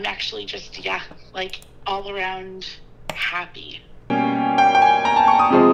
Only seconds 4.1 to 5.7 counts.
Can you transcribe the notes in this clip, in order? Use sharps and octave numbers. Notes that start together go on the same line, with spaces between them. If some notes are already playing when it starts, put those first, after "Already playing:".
Already playing: B2 G3 A#3 C#4 G5 G#5
G5
G5
G#5
A#5
A5
C#6
D#6
C3 F3 G#3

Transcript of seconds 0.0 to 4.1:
actually just, yeah, like all around happy,